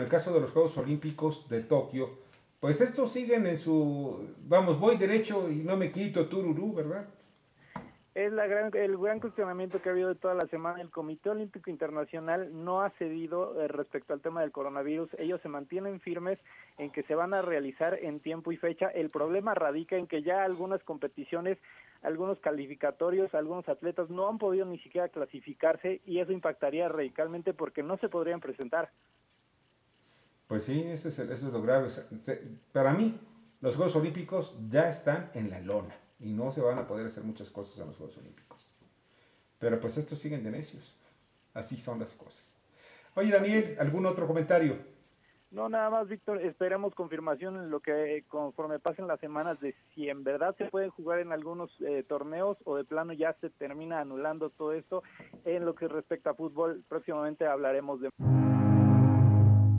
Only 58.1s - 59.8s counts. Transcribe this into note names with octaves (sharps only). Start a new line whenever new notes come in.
G#2 C3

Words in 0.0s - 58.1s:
el caso de los Juegos Olímpicos de Tokio, pues estos siguen en su, vamos, voy derecho y no me quito tururú, ¿verdad? Es la gran, el gran cuestionamiento que ha habido de toda la semana. El Comité Olímpico Internacional no ha cedido eh, respecto al tema del coronavirus. Ellos se mantienen firmes en que se van a realizar en tiempo y fecha. El problema radica en que ya algunas competiciones, algunos calificatorios, algunos atletas no han podido ni siquiera clasificarse y eso impactaría radicalmente porque no se podrían presentar. Pues sí, ese es eso es lo grave. Para mí, los Juegos Olímpicos ya están en la lona y no se van a poder hacer muchas cosas en los Juegos Olímpicos. Pero pues estos siguen de necios. Así son las cosas. Oye, Daniel, ¿algún otro comentario? No, nada más, Víctor, esperamos confirmación en lo que conforme pasen las semanas de si en verdad se puede jugar en algunos eh, torneos o de plano ya se termina anulando todo esto. En lo que respecta a fútbol, próximamente hablaremos de